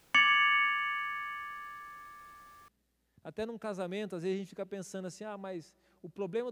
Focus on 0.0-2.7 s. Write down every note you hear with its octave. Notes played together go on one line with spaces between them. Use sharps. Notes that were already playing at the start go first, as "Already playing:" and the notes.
D6 G#6 A6 C#7 F7 F#7